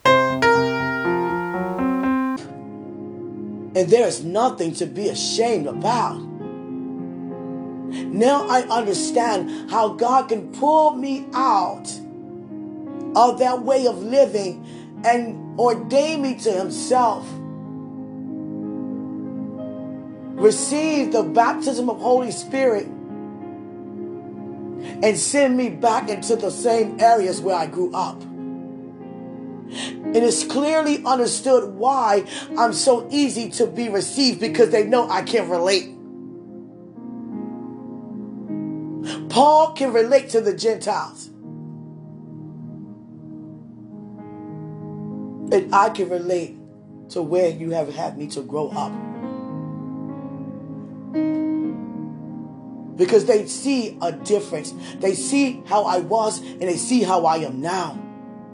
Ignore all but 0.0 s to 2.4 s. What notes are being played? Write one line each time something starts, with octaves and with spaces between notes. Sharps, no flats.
C3 C5
C3
A#4
C3
C3
F3
F3
F#3
C4
C4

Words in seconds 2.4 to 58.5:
And there is nothing to be ashamed about. Now I understand how God can pull me out of that way of living and ordain me to Himself. Receive the baptism of Holy Spirit and send me back into the same areas where I grew up. It is clearly understood why I'm so easy to be received because they know I can relate. Paul can relate to the Gentiles. And I can relate to where you have had me to grow up. Because they see a difference. They see how I was and they see how I am now.